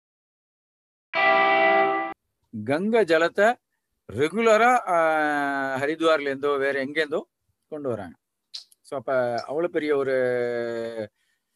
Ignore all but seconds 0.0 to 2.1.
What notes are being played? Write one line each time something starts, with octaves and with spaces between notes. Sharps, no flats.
E4 G4